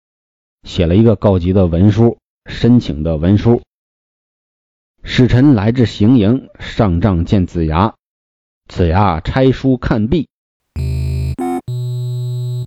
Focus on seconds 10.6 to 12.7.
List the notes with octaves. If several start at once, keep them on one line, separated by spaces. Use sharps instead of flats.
D#2 C3
C4 F4 F#5
B2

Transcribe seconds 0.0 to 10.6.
写了一个告急的文书，申请的文书。使臣来至行营，上帐见子牙。子牙拆书看毕，